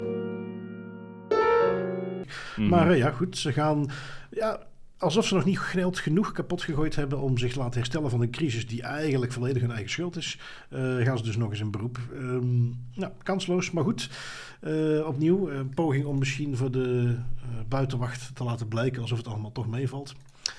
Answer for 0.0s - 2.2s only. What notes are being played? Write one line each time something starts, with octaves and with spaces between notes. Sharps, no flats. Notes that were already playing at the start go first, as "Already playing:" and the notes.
Already playing: A2 F#3 A#3 A#4
A4
A#4
C5
C3 F#3 C4 F4 C#5